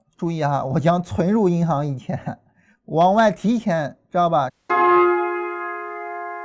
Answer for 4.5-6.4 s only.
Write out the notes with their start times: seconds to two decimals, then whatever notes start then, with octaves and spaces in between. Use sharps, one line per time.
4.69 F4 G#4